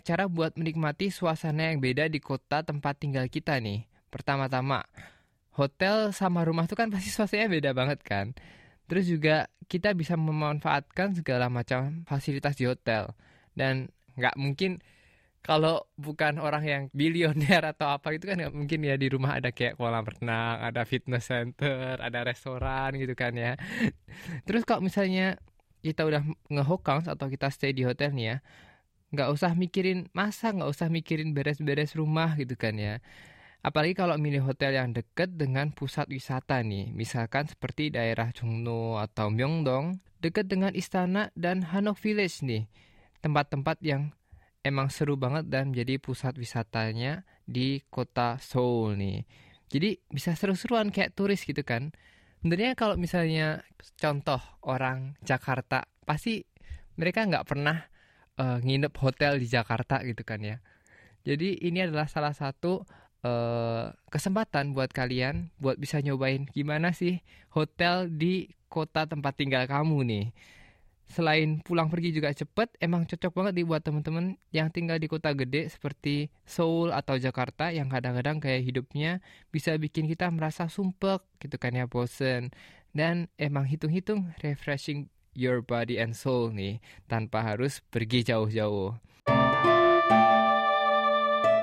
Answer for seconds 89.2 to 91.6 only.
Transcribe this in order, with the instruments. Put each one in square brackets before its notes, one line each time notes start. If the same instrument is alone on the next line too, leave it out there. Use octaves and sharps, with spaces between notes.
[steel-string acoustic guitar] D2 C3 A#5 [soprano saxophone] D5
[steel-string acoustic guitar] D3
F4 E5
A3 G5
E5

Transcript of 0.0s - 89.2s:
cara buat menikmati suasana yang beda di kota tempat tinggal kita nih. Pertama-tama, hotel sama rumah tuh kan pasti suasananya beda banget kan. Terus juga kita bisa memanfaatkan segala macam fasilitas di hotel. Dan nggak mungkin kalau bukan orang yang bilioner atau apa itu kan mungkin ya di rumah ada kayak kolam renang, ada fitness center, ada restoran gitu kan ya. Terus kalau misalnya kita udah ngehokang atau kita stay di hotel nih ya, nggak usah mikirin masa, nggak usah mikirin beres-beres rumah gitu kan ya. Apalagi kalau milih hotel yang deket dengan pusat wisata nih, misalkan seperti daerah Jongno atau Myeongdong, dekat dengan istana dan Hanok Village nih, tempat-tempat yang emang seru banget dan menjadi pusat wisatanya di kota Seoul nih. Jadi bisa seru-seruan kayak turis gitu kan. Sebenarnya kalau misalnya contoh orang Jakarta pasti mereka nggak pernah uh, nginep hotel di Jakarta gitu kan ya. Jadi ini adalah salah satu uh, kesempatan buat kalian buat bisa nyobain gimana sih hotel di kota tempat tinggal kamu nih selain pulang pergi juga cepet, emang cocok banget dibuat teman-teman yang tinggal di kota gede seperti Seoul atau Jakarta yang kadang-kadang kayak hidupnya bisa bikin kita merasa sumpek gitu kan ya bosen. Dan emang hitung-hitung refreshing your body and soul nih tanpa harus pergi jauh-jauh.